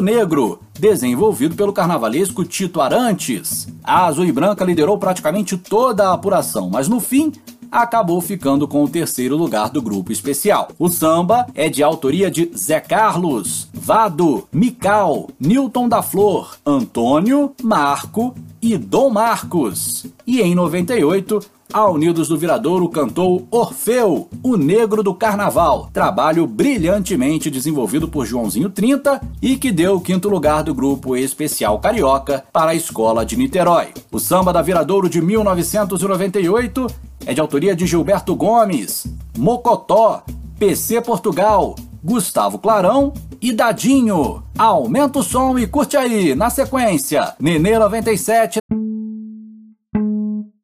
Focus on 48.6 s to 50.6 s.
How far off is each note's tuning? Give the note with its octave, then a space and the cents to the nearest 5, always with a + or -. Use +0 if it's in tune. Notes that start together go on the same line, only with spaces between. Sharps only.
A3 -15
G#3 +30